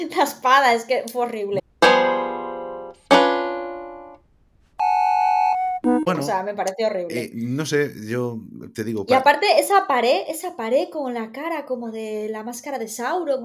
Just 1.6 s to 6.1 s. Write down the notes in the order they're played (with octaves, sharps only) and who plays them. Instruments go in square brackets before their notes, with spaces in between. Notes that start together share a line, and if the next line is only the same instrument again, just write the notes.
[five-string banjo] F3 G3 B3 G#4 C5
C#4 D4 F4 B4
[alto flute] F#5 [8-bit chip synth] G#5 A5
[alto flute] B3 [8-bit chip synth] D#4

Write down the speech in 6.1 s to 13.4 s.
o sea, me pareció horrible. Eh, no sé, yo te digo. Y aparte, esa pared, esa pared con la cara como de la máscara de Sauron,